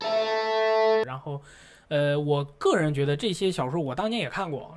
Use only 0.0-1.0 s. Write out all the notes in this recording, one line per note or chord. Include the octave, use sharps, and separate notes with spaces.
A4 E5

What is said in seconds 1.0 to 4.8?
然后，呃，我个人觉得这些小说我当年也看过。